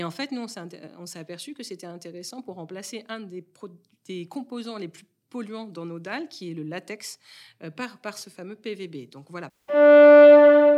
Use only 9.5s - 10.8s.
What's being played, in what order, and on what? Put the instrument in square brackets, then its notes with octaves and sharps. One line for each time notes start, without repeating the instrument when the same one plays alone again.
[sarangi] D4